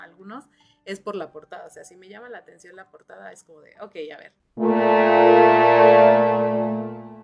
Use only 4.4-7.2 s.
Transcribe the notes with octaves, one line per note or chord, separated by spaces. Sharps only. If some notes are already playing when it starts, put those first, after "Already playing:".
A#2 A3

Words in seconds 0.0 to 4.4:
Algunos, es por la portada. O sea, si me llama la atención la portada, es como de, ok, a ver,